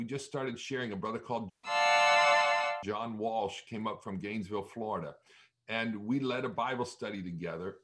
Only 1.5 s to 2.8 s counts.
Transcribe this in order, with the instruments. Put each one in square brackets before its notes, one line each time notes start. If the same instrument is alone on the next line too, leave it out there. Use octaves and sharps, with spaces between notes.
[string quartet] D5 F5 F#5 A5 C6 E6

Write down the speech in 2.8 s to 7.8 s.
John Walsh came up from Gainesville, Florida, and we led a Bible study together.